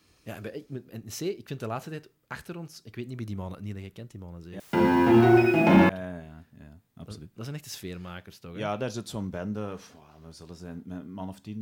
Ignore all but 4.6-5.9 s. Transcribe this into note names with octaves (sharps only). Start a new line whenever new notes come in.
F2
A#2
F#4
D#7
E3
F#2